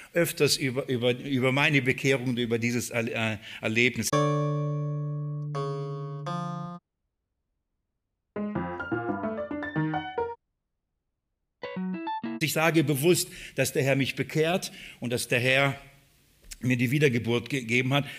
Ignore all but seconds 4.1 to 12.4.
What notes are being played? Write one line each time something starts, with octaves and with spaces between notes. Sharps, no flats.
D3 C#5 D5 G5
C#3
F3
G#3
F2
F6
A#2
G2
A3
D5
D4
A6
D#3
F#5
A#4
B4 C#5
F#3
E4
A5
A#3 E4